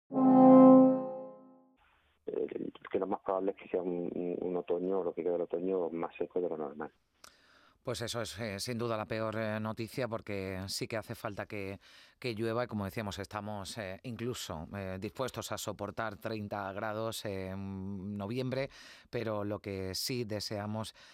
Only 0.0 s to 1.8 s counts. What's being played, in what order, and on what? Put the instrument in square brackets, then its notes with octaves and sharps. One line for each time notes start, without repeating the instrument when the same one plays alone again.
[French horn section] D3 F3 G#3 C4